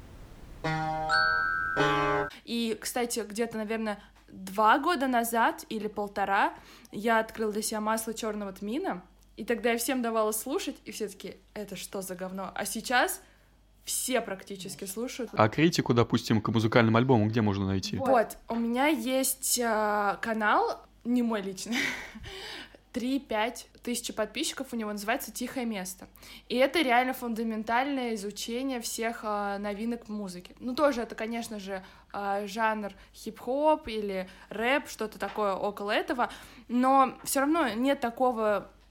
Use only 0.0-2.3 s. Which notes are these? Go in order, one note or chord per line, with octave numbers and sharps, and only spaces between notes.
D#3
E6 F#6 G6
G#2 D3 G#4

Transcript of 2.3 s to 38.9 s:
И, кстати, где-то, наверное, два года назад или полтора я открыла для себя масло черного тмина, и тогда я всем давала слушать, и все таки это что за говно? А сейчас все практически слушают. А критику, допустим, к музыкальным альбомам где можно найти? Вот, у меня есть э, канал не мой личный, 3-5 тысячи подписчиков, у него называется «Тихое место». И это реально фундаментальное изучение всех э, новинок в музыке. Ну, тоже это, конечно же, э, жанр хип-хоп или рэп, что-то такое около этого, но все равно нет такого